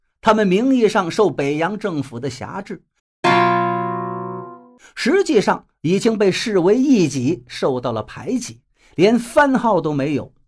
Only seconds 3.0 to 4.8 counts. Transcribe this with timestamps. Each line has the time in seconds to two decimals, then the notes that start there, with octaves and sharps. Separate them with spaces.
3.24 B2 F#3 F4